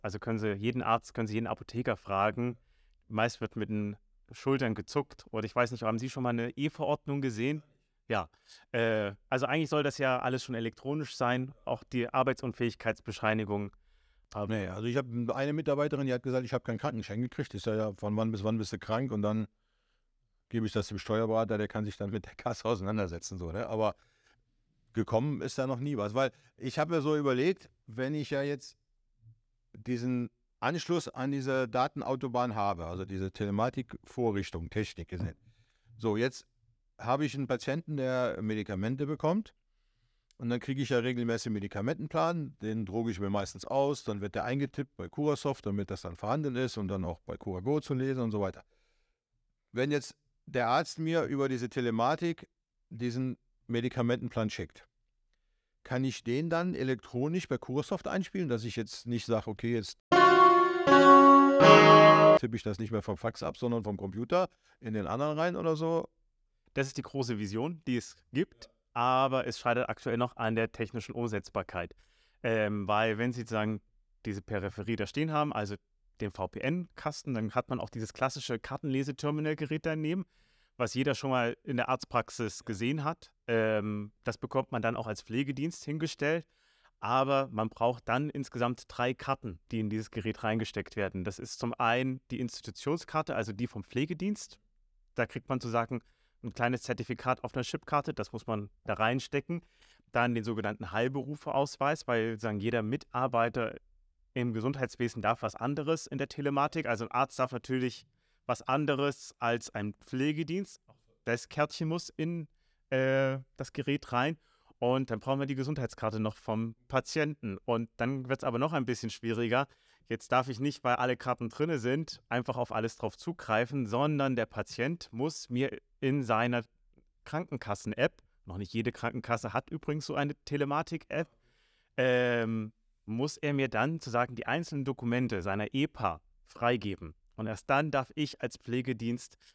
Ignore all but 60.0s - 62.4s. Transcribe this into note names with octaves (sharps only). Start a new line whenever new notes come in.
F4 F#4
C#4 F#4
D#3 F#3 G#3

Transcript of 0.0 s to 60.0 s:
Also können Sie jeden Arzt, können Sie jeden Apotheker fragen. Meist wird mit den Schultern gezuckt. Oder ich weiß nicht, haben Sie schon mal eine E-Verordnung gesehen? Ja, äh, also eigentlich soll das ja alles schon elektronisch sein, auch die Arbeitsunfähigkeitsbescheinigung. Aber nee, also ich habe eine Mitarbeiterin, die hat gesagt, ich habe keinen Krankenschein gekriegt. Ist ja, ja von wann bis wann bist du krank und dann gebe ich das dem Steuerberater, der kann sich dann mit der Kasse auseinandersetzen. So, ne? Aber gekommen ist da noch nie was. Weil ich habe mir so überlegt, wenn ich ja jetzt diesen Anschluss an diese Datenautobahn habe, also diese Telematik-Vorrichtung, Technik gesehen. So, jetzt habe ich einen Patienten, der Medikamente bekommt. Und dann kriege ich ja regelmäßig einen Medikamentenplan, den droge ich mir meistens aus, dann wird der eingetippt bei Curasoft, damit das dann vorhanden ist und dann auch bei Curago zu lesen und so weiter. Wenn jetzt der Arzt mir über diese Telematik diesen Medikamentenplan schickt, kann ich den dann elektronisch bei Curasoft einspielen, dass ich jetzt nicht sage, okay, jetzt